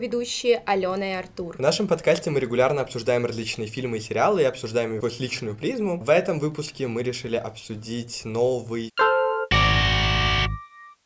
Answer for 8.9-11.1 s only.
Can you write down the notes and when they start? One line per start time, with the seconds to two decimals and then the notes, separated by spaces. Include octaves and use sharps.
8.98 A4 C5 F6
9.52 G#1 F#4 D5 D6 A#6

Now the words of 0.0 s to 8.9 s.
ведущие Алена и Артур. В нашем подкасте мы регулярно обсуждаем различные фильмы и сериалы и обсуждаем его с личную призму. В этом выпуске мы решили обсудить новый